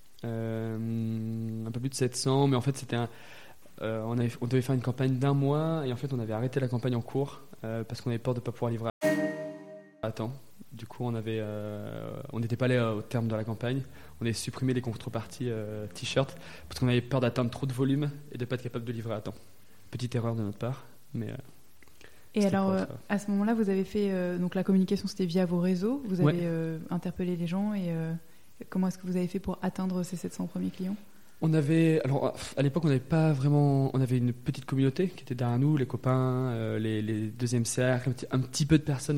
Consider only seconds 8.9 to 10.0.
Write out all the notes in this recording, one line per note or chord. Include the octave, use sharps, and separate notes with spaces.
D#3 G3 D4 D#5